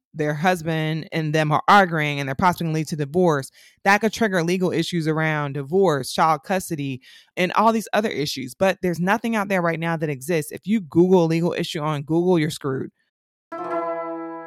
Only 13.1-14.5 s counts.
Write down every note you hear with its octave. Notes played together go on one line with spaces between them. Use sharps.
E4
F3
E3
E4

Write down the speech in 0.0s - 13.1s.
their husband and them are arguing and they're possibly lead to divorce, that could trigger legal issues around divorce, child custody, and all these other issues. But there's nothing out there right now that exists. If you Google legal issue on Google, you're screwed.